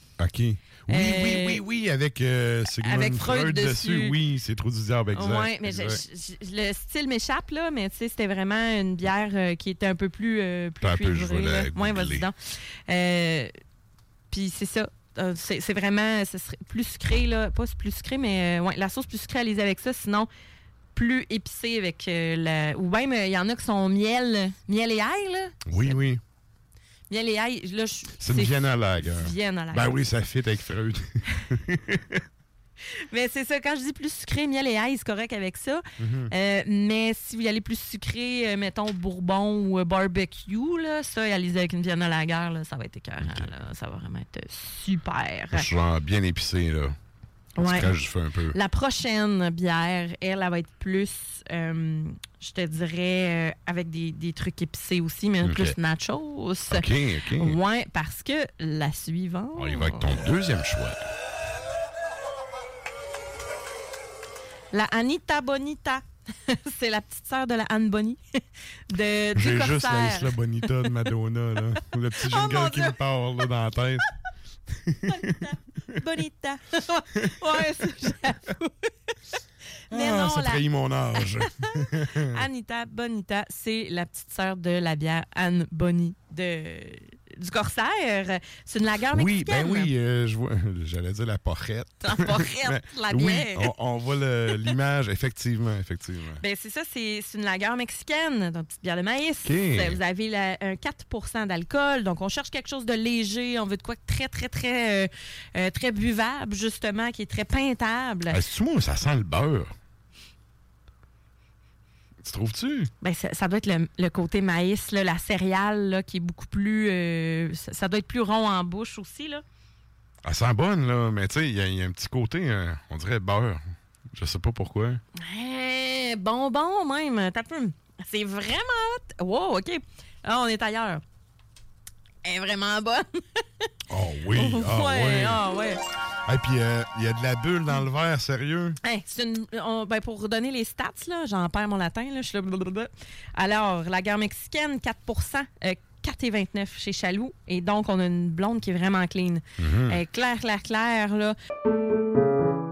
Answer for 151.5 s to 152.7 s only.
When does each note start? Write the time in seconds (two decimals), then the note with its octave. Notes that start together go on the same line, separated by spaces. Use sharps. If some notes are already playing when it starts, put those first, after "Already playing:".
Already playing: D5
151.65 A3
151.90 A3
152.15 C#3
152.39 E3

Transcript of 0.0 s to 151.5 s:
OK. Oui, Euh, oui, oui, oui, avec euh, avec Freud Freud, dessus. dessus. Oui, c'est trop du diable, exact. Ouais, mais je- exact. je- je- le style m'échappe, là, mais tu sais, c'était vraiment une bière euh, qui était un peu plus, plus un peu, je cuivrée. vais la. Ouais, vas-y donc. Puis c'est ça. Euh, c'est vraiment ce serait plus sucré, là. Pas plus sucré, mais euh, ouais, la sauce plus sucrée, allez-y avec ça. Sinon, plus épicé avec euh, la. Ou même, il y en a qui sont miel, miel et ail, là. Oui, oui. Miel et ail, là, je- C'est une Vienne à lager. Vienne à Ben oui, ça fit avec Freud. Mais c'est ça, quand je dis plus sucré, miel et ail, c'est correct avec ça. Mhm. Euh, mais si vous y allez plus sucré, euh, mettons bourbon ou euh, barbecue, là, ça, allez avec une Vienne à la guerre, là, ça va être écœurant. Là, ça va vraiment être super. Je suis genre bien épicé, là. Ouais. Quand je fais un peu. La prochaine bière, elle, elle va être plus, euh, je te dirais, euh, avec des, des trucs épicés aussi, mais plus nachos. OK, OK. Ouais, parce que la suivante. On y va avec ton deuxième choix. La Anita Bonita. c'est la petite sœur de la Anne Bonny. de, du J'ai juste la. Isla Bonita de Madonna, là. Le petit Oh, jingle qui me parle, là, dans la tête. Bonita. ouais, ça, j'avoue. Mais ah, non, ça la trahit mon âge. Anita Bonita, c'est la petite sœur de la bière Anne Bonny de, du Corsair. C'est une lagueur oui, ben mexicaine. oui, euh, je vois, j'allais dire la porrette. La porrette, la oui, bière. on, on voit l'image, effectivement, effectivement. Ben, c'est ça, c'est une lagueur mexicaine, donc petite bière de maïs. Vous avez la- un 4% d'alcool, donc on cherche quelque chose de léger, on veut de quoi très, très, très, euh, euh, très buvable, justement, qui est très peintable. Ah, ça sent le beurre? Tu trouves-tu? Ben, ça, ça doit être le, le côté maïs, là, la céréale, là, qui est beaucoup plus. euh, ça, ça doit être plus rond en bouche aussi, là. Elle sent bonne, là, mais tu sais, il y, a- il y a un petit côté, euh, on dirait beurre. Je sais pas pourquoi. Eh, bonbon, même. T'as peu. C'est vraiment. hot. Wow, OK. Là, on est ailleurs. Elle est vraiment bonne. Oh oui, ah ouais, ouais. ah ouais. Et puis, euh, il y a de la bulle dans le verre, sérieux? Hey, c'est une- on- ben, pour redonner les stats, là, j'en perds mon latin. Là. Alors, la guerre mexicaine, 4 euh, 4,29 chez Chaloux. Et donc, on a une blonde qui est vraiment clean. Mhm. Euh, claire, claire, claire. Là.